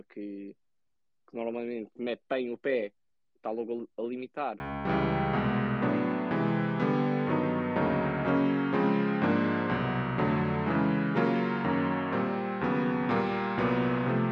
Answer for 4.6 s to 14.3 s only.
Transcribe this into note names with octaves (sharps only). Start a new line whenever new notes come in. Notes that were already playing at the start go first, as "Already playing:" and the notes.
Already playing: C#2
C#2 C#3 E3 G3
C2 B2 G#3
A2 F#3 B3 D4
C3 E3 G#3
D3 G3 B3
G2 D#3 F#3 B3 D#4
D2 C#3 F#3 A#3 D#4
C#3 F#3 A#3 C#4
C#3 F3 G#3 C4
G#2 F3 A#3 D4
C2 B2 F#3
F2 D3 F#3 A3
C#3 E3 G#3
C#3 F#3 A#3 C#4 F4
F#2 D#3 F#3 A#3 C#4
A#2 G3 C4
D#2 C#3 F#3 B3
A#2 G3 A#3
C2 A#2 F#3 B3
C3 F3 A3